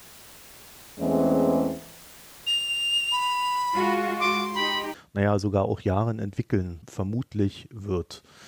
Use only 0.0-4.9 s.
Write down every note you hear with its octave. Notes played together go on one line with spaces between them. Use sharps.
E2 E3 G#3 A3 C4 C#4
F7
B5
G#3 F4 F#4
C6 D6
D#4 G4 B5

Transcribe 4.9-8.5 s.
naja, sogar auch Jahren entwickeln, vermutlich wird.